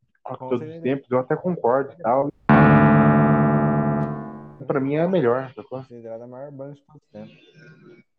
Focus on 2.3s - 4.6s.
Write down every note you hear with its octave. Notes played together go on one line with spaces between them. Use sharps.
G#1 D2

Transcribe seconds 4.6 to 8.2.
E pra mim é a melhor. Considerada a maior banda de todos os tempos.